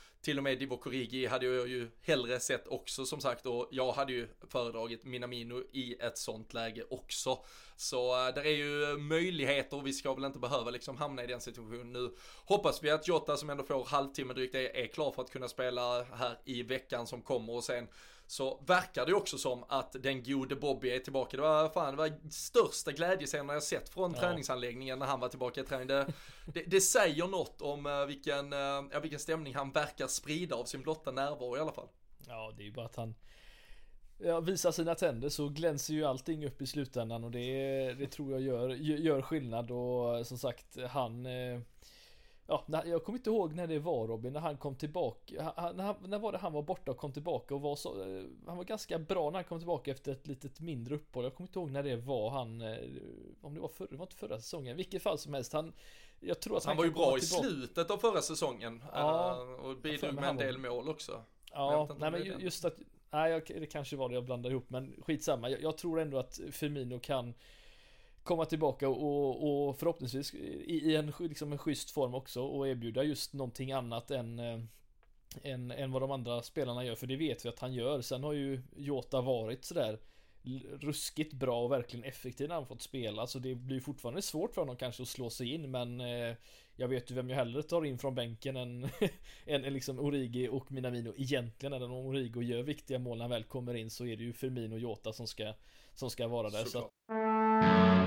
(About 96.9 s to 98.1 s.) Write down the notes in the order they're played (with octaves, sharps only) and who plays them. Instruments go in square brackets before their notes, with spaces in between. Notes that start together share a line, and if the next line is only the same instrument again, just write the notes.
[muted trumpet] A3
[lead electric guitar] F#2